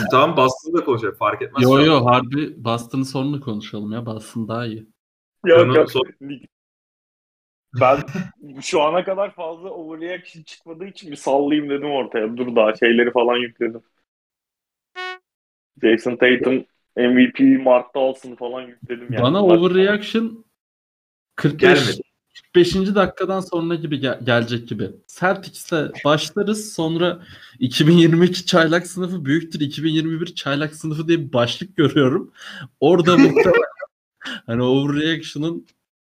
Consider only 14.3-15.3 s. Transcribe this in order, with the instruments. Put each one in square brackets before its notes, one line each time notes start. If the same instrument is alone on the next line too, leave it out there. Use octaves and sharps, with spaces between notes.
[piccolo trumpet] F#4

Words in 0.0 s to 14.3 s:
tamam Boston'da konuşalım fark etmez. Yo yo harbi Boston'ın sonunu konuşalım ya. Boston daha iyi. Yok yok. sor- Ben şu ana kadar fazla overreaction çıkmadığı için bir sallayayım dedim ortaya. Dur daha şeyleri falan yükledim.